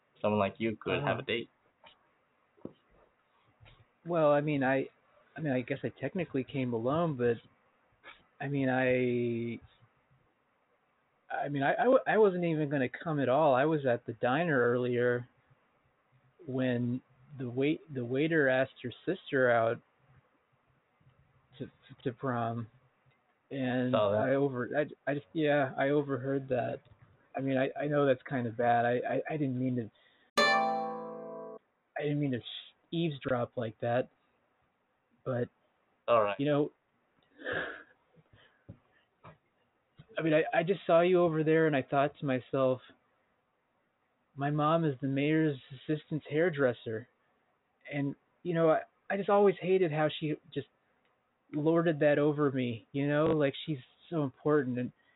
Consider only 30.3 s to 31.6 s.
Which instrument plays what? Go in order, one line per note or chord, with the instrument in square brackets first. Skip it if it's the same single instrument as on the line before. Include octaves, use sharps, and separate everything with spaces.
[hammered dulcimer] E3 A3 C4 G4 [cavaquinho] D5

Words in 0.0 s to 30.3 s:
someone like you could have a Uh, date. Well, I mean, I, I mean, I guess I technically came alone, but I mean, I, I mean, I, I, I wasn't even going to come at all. I was at the diner earlier when the wait the waiter asked her sister out to to prom, and. I over I, I just yeah I overheard that. I mean, I, I know that's kind of bad. I, I, I didn't mean to